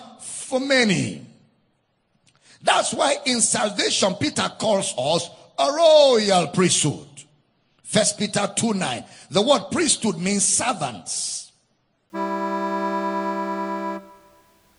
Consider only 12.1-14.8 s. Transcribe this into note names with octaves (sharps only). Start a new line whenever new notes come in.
G3 E4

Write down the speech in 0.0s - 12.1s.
for many. That's why in salvation, Peter calls us a royal priesthood. First Peter 2 9. The word priesthood means servants.